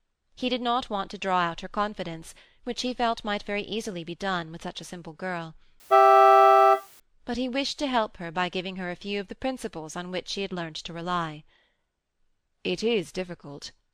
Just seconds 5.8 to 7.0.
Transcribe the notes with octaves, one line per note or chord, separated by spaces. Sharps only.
G4 E5